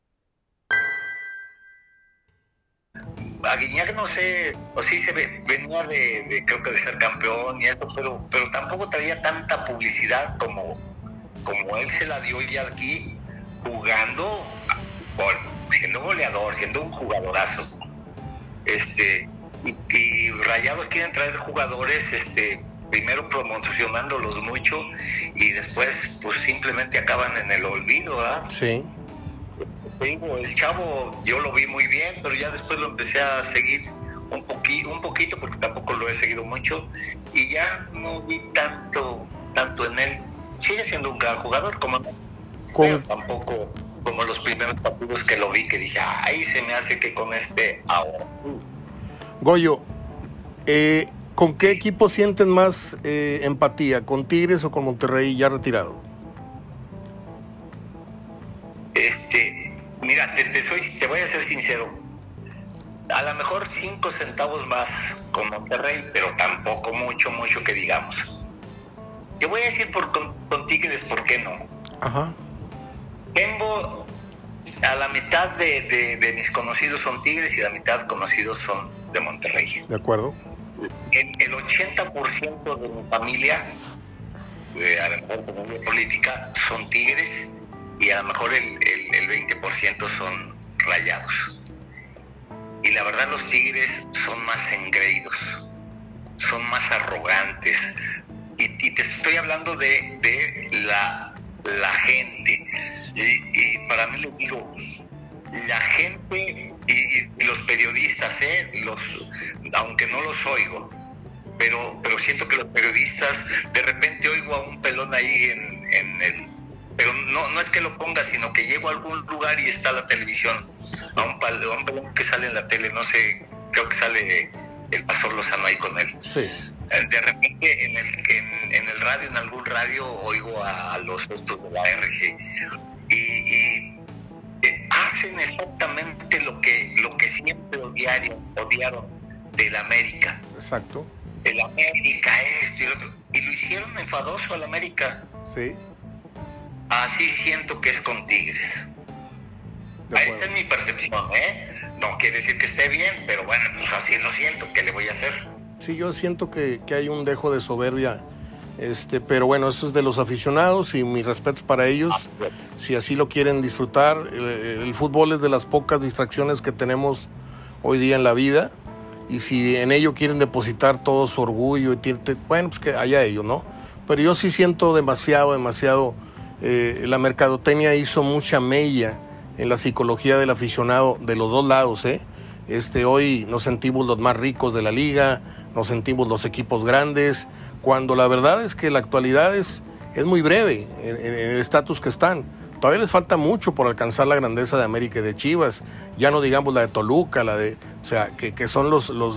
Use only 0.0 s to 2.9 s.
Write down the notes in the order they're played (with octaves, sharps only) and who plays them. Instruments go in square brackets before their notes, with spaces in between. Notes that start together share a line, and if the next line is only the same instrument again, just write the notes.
[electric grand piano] G6 B6